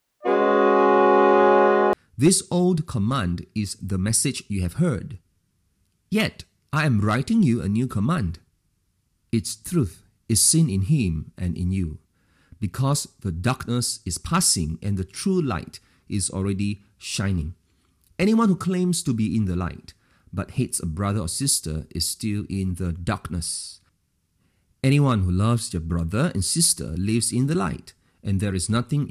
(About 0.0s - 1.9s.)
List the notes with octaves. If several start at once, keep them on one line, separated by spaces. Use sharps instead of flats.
G#3 C#4 F#4 B4 D#5